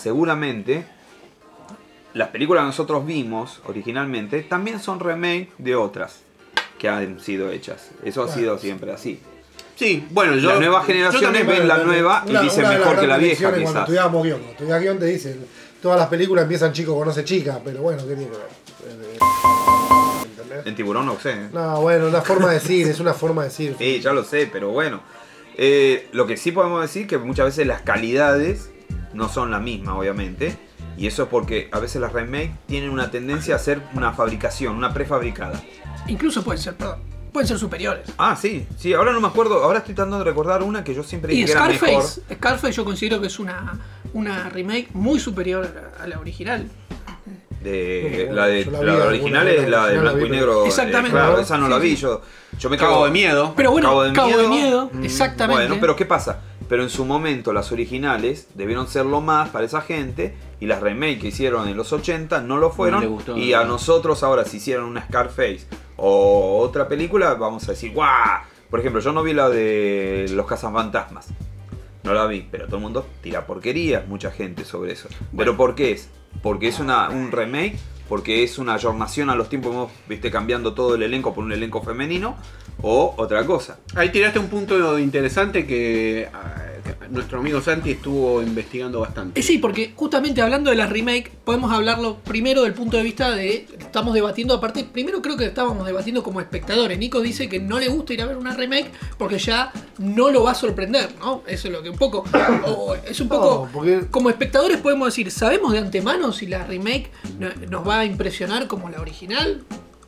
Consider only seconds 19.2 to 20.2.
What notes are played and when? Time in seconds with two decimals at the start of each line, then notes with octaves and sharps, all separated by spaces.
19.21 C6
19.44 C6
19.67 C6
19.91 C6